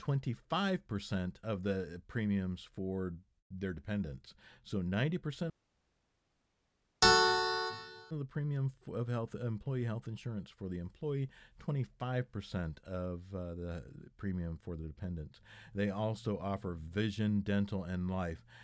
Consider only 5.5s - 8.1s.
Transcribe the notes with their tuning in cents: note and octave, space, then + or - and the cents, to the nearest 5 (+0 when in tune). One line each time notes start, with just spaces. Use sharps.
F#4 +0 A4 +15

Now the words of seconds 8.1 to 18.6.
of the premium of health employee health insurance for the employee, 25% of uh, the premium for the dependents. They also offer vision, dental, and life.